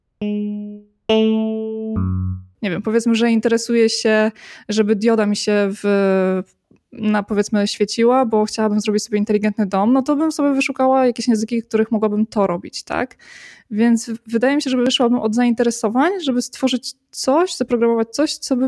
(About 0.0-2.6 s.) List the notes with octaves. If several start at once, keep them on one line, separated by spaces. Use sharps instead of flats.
G#3
A3
F#2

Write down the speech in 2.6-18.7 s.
Nie wiem, powiedzmy, że interesuje się, żeby dioda mi się w na powiedzmy świeciła, bo chciałabym zrobić sobie inteligentny dom, no to bym sobie wyszukała jakieś języki, w których mogłabym to robić, tak? Więc wydaje mi się, że wyszłabym od zainteresowań, żeby stworzyć coś, zaprogramować coś, co by